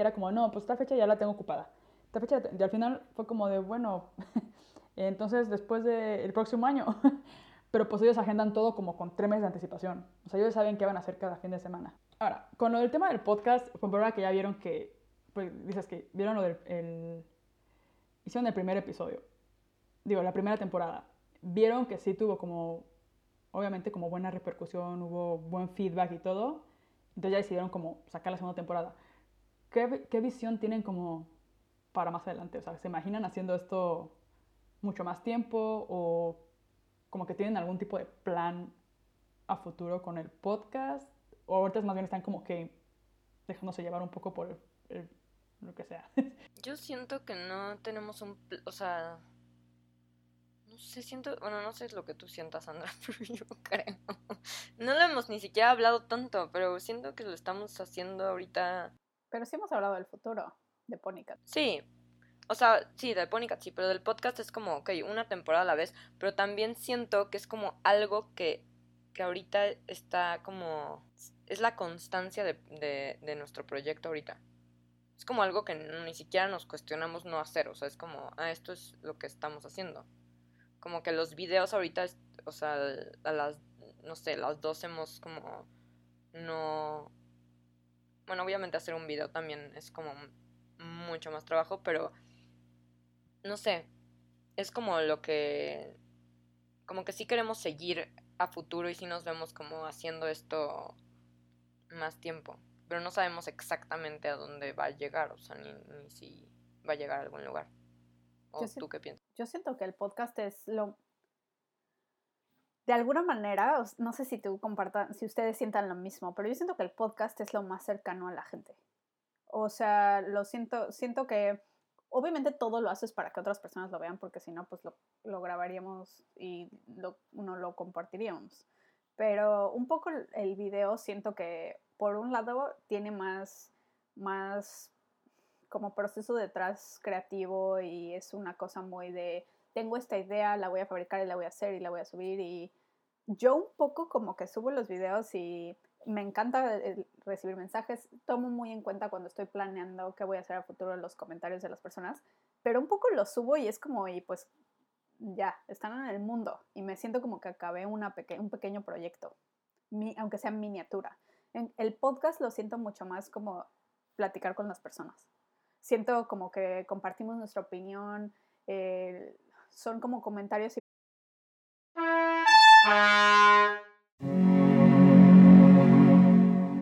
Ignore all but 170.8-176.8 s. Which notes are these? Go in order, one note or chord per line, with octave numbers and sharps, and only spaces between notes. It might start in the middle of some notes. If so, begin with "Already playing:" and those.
E4
A5
G#3
C#3 F#3 A#3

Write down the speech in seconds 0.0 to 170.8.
era como, no, pues esta fecha ya la tengo ocupada. Esta fecha, y al final fue como de, bueno, entonces después del próximo año. Pero pues ellos agendan todo como con tres meses de anticipación. O sea, ellos saben qué van a hacer cada fin de semana. Ahora, con lo del tema del podcast, fue por que ya vieron que, pues dices que vieron lo del, el, hicieron el primer episodio digo, la primera temporada, vieron que sí tuvo como, obviamente como buena repercusión, hubo buen feedback y todo, entonces ya decidieron como sacar la segunda temporada. ¿Qué, visión tienen como para más adelante? O sea, ¿se imaginan haciendo esto mucho más tiempo o como que tienen algún tipo de plan a futuro con el podcast? ¿O ahorita más bien están como que dejándose llevar un poco por lo que sea? Yo siento que no tenemos un, o sea, no sé, siento, bueno, no sé lo que tú sientas, Sandra, pero yo creo. No lo hemos ni siquiera hablado tanto, pero siento que lo estamos haciendo ahorita. Pero sí hemos hablado del futuro de Ponycat. Sí, o sea, sí, de Ponycat sí, pero del podcast es como, ok, una temporada a la vez, pero también siento que es como algo que, que ahorita está como, es la constancia de, de, de nuestro proyecto ahorita. Es como algo que ni siquiera nos cuestionamos no hacer, o sea, es como, ah, esto es lo que estamos haciendo como que los videos ahorita, o sea, a las, no sé, las dos hemos como no... Bueno, obviamente hacer un video también es como mucho más trabajo, pero no sé, es como lo que... Como que sí queremos seguir a futuro y sí nos vemos como haciendo esto más tiempo, pero no sabemos exactamente a dónde va a llegar, o sea, ni, ni si va a llegar a algún lugar. ¿O tú qué piensas? Yo siento que el podcast es lo... De alguna manera, no sé si tú compartan, si ustedes sientan lo mismo, pero yo siento que el podcast es lo más cercano a la gente. O sea, lo siento, siento que obviamente todo lo haces para que otras personas lo vean, porque si no, pues lo, lo grabaríamos y lo, no lo compartiríamos. Pero un poco el video siento que por un lado tiene más, más como proceso detrás creativo y es una cosa muy de, tengo esta idea, la voy a fabricar y la voy a hacer y la voy a subir y yo un poco como que subo los videos y me encanta recibir mensajes, tomo muy en cuenta cuando estoy planeando qué voy a hacer a futuro los comentarios de las personas, pero un poco los subo y es como, y pues ya, están en el mundo y me siento como que acabé una un pequeño proyecto, aunque sea miniatura. En el podcast lo siento mucho más como platicar con las personas siento como que compartimos nuestra opinión, eh, son como comentarios y